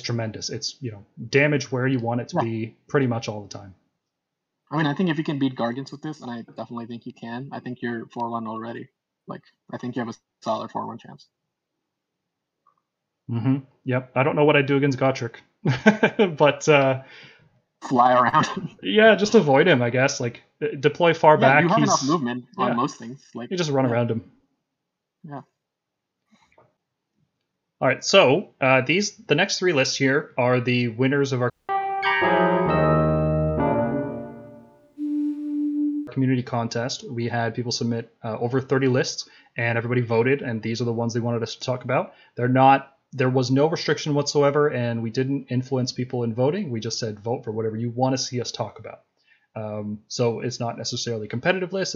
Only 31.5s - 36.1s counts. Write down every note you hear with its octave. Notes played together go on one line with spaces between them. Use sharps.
G4
A#5 B5 D6 G6 G#6 C#7
F3 F#3 E4 G#4
D#2 D#3 D#5 E6
A#2 C#3 D4
D4